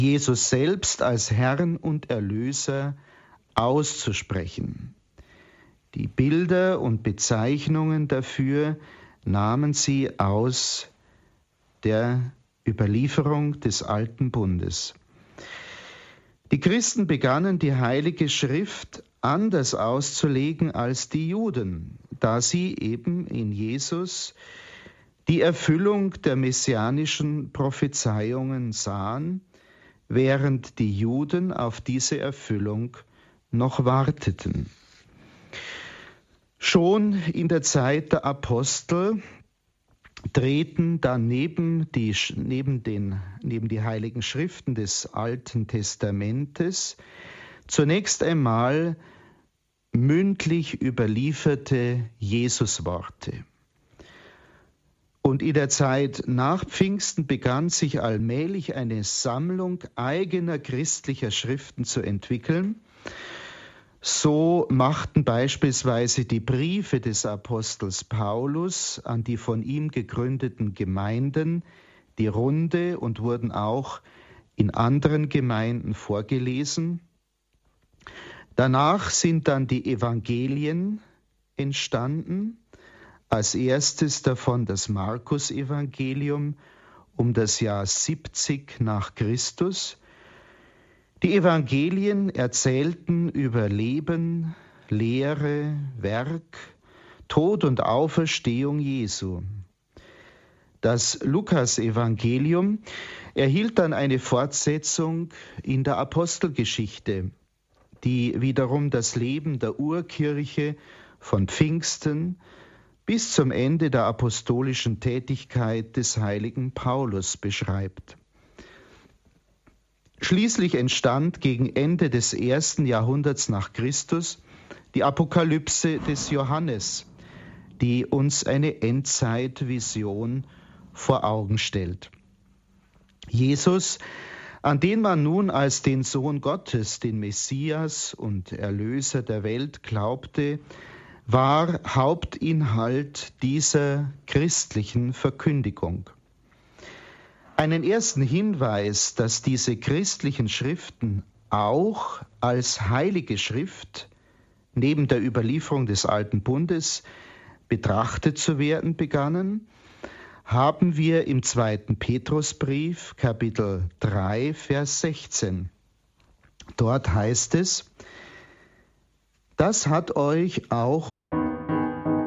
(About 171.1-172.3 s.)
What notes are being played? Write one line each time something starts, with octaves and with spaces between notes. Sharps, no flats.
D#2 D#3 B3
D#3 B3 G#4
D#3 B3 D#4 G#4 B4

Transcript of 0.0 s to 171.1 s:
Jesus selbst als Herrn und Erlöser auszusprechen. Die Bilder und Bezeichnungen dafür nahmen sie aus der Überlieferung des alten Bundes. Die Christen begannen die heilige Schrift anders auszulegen als die Juden, da sie eben in Jesus die Erfüllung der messianischen Prophezeiungen sahen, während die Juden auf diese Erfüllung noch warteten. Schon in der Zeit der Apostel treten dann neben die, neben, den, neben die heiligen Schriften des Alten Testamentes zunächst einmal mündlich überlieferte Jesusworte. Und in der Zeit nach Pfingsten begann sich allmählich eine Sammlung eigener christlicher Schriften zu entwickeln. So machten beispielsweise die Briefe des Apostels Paulus an die von ihm gegründeten Gemeinden die Runde und wurden auch in anderen Gemeinden vorgelesen. Danach sind dann die Evangelien entstanden, als erstes davon das Markus-Evangelium um das Jahr 70 nach Christus. Die Evangelien erzählten über Leben, Lehre, Werk, Tod und Auferstehung Jesu. Das Lukas-Evangelium erhielt dann eine Fortsetzung in der Apostelgeschichte die wiederum das Leben der Urkirche von Pfingsten bis zum Ende der apostolischen Tätigkeit des heiligen Paulus beschreibt. Schließlich entstand gegen Ende des ersten Jahrhunderts nach Christus die Apokalypse des Johannes, die uns eine Endzeitvision vor Augen stellt. Jesus an den man nun als den Sohn Gottes, den Messias und Erlöser der Welt glaubte, war Hauptinhalt dieser christlichen Verkündigung. Einen ersten Hinweis, dass diese christlichen Schriften auch als heilige Schrift neben der Überlieferung des Alten Bundes betrachtet zu werden begannen, haben wir im zweiten Petrusbrief, Kapitel 3, Vers 16. Dort heißt es, das hat euch auch